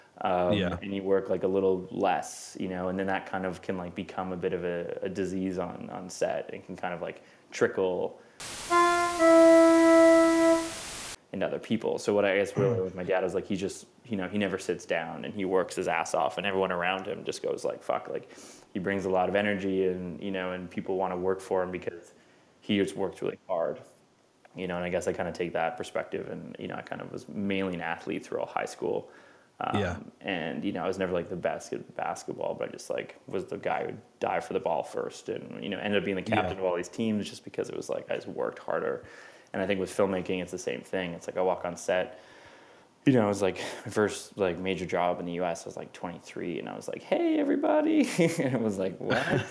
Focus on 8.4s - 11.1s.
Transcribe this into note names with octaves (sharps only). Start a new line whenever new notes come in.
F4 F5
E4 E5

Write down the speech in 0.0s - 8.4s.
Um, Yeah. and you work like a little less you know? And then that kind of can like become a bit of a, a disease on on set and can kind of like trickle